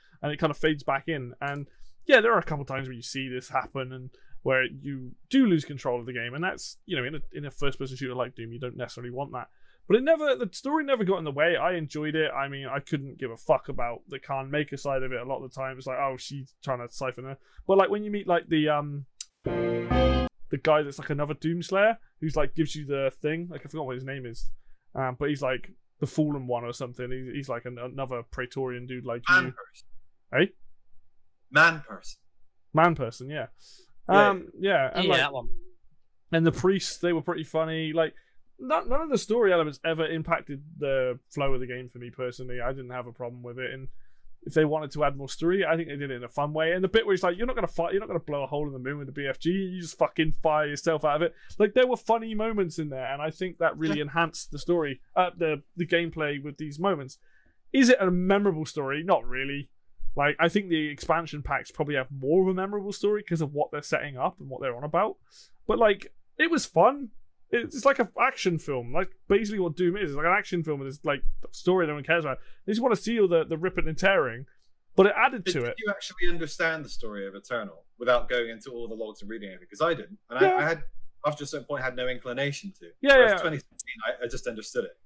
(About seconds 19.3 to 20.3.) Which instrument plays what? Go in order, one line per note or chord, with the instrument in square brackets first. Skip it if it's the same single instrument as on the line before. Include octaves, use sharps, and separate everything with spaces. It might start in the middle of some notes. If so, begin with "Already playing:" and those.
[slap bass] A#2 [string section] F3
[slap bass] C2 E3 [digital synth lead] B3 [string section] G4 G#4 C5